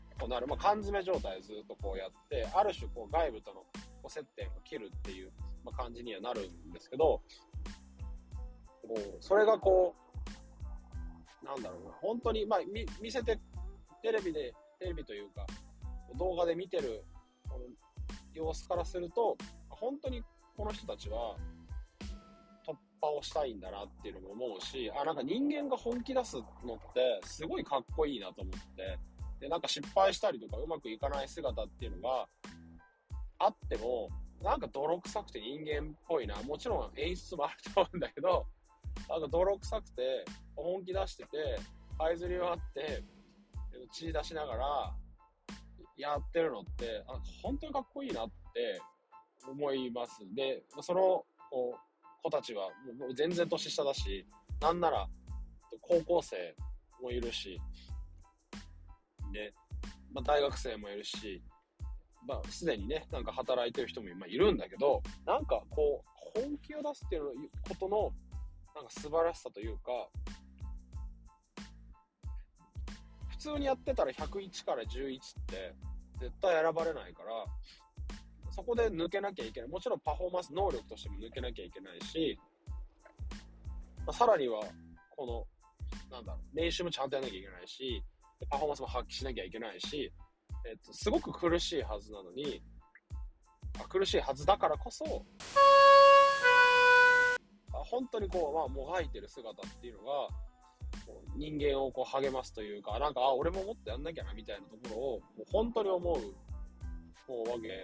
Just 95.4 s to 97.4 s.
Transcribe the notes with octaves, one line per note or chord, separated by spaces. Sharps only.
C#5
B4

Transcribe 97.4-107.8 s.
あ本当にこう、まあ、もがいてる姿っていうのが、こう人間をこう励ますというか、なんか、あ、俺ももっとやんなきゃなみたいなところを、もう本当に思う、う、わけ